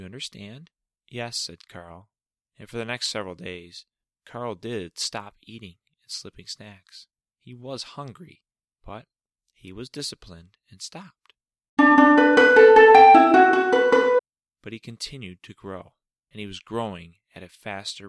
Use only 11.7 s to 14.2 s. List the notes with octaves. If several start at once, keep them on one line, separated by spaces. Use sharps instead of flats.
D4
D4
B4
B4
A4
A4
G5
E4
F#4
F#4
B4
B4